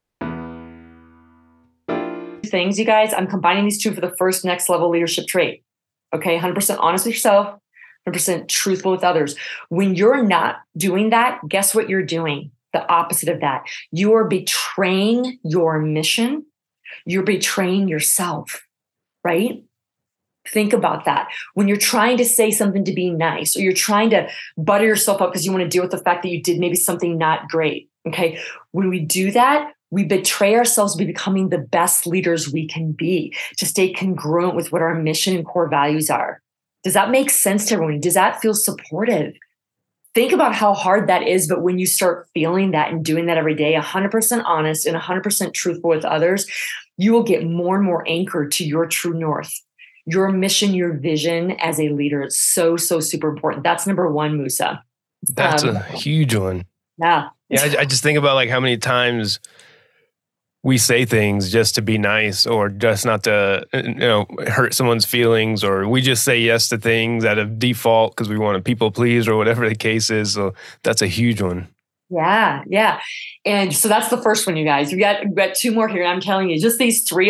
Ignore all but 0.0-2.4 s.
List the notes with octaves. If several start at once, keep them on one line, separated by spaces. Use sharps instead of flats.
E2 B3
F3 A#3 D4 E4 F4 G4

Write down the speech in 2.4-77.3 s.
things, you guys, I'm combining these two for the first next level leadership trait. Okay, 100% honest with yourself, 100% truthful with others. When you're not doing that, guess what you're doing? The opposite of that. You are betraying your mission. You're betraying yourself, right? Think about that. When you're trying to say something to be nice, or you're trying to butter yourself up because you want to deal with the fact that you did maybe something not great. Okay. When we do that, we betray ourselves by becoming the best leaders we can be to stay congruent with what our mission and core values are. Does that make sense to everyone? Does that feel supportive? Think about how hard that is, but when you start feeling that and doing that every day, 100% honest and 100% truthful with others, you will get more and more anchored to your true north. Your mission, your vision as a leader It's so, so super important. That's number one, Musa. That's um, a huge one. Yeah. Yeah. I, I just think about like how many times we say things just to be nice or just not to uh, you know hurt someone's feelings or we just say yes to things out of default because we want to people please or whatever the case is. So that's a huge one. Yeah yeah. And so that's the first one you guys. We got we got two more here i'm telling you just these three